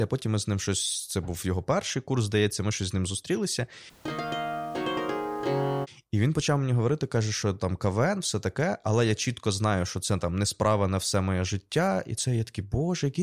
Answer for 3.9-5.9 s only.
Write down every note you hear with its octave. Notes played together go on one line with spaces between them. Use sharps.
D#3 A#3 D#4 D#5
F5
D#5
F#3 A#3 D#4 C#5
C5
A#4
G#4
C#3 F#3 A#3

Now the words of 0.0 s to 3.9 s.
А потім ми з ним щось. Це був його перший курс, здається, ми щось з ним зустрілися.